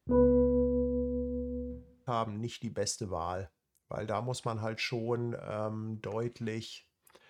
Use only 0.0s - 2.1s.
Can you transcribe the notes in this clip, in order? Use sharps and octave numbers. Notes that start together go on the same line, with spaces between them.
C#2 B3 B4